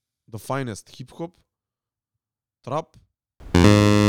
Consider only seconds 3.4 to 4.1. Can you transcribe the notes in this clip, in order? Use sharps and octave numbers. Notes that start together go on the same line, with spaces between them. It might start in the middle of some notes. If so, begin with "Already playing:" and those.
F2
G#2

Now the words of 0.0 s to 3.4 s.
The finest hip hop, trap,